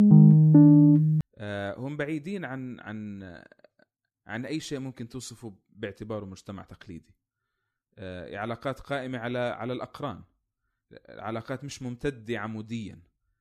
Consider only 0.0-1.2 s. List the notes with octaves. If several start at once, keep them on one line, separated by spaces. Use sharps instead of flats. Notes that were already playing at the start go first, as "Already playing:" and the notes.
Already playing: G#3
D#3
D4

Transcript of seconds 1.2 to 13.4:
هم بعيدين عن عن عن أي شيء ممكن توصفه باعتباره مجتمع تقليدي. آه، علاقات قائمة على على الأقران. علاقات مش ممتدة عموديا.